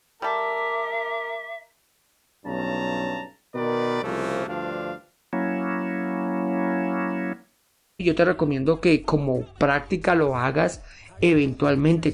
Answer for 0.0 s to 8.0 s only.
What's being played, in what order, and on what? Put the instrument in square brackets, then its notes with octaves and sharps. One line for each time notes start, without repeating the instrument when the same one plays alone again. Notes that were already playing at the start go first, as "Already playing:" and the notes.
[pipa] G3 A4 [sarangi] A#4 [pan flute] E5 [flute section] D6
[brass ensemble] B1 G2 C#4 A5 A#5
B2 D#3 A#4 B4 D5
C2 C#3 F3 A3 A#3
D2 G2 F3 D4 F5
[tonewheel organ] F#3 A#3 C#4 E4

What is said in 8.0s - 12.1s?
y yo te recomiendo que como práctica lo hagas eventualmente